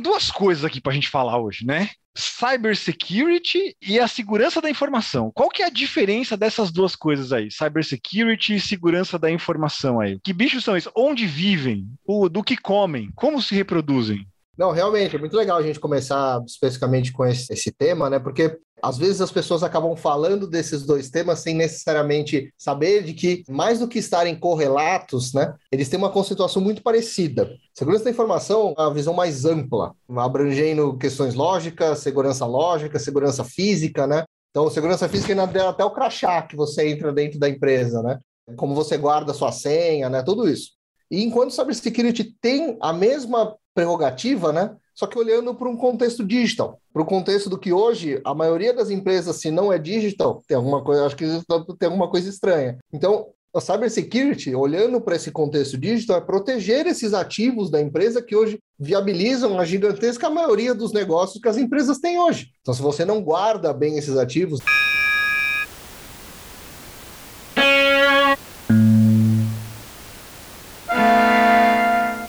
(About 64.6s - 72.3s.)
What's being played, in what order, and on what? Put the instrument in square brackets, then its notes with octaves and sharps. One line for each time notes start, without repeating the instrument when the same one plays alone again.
[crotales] D#6 G#6 D7 D#7
[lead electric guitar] C#4
[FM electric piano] A2
[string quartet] A3 B3 D#4 [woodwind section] F5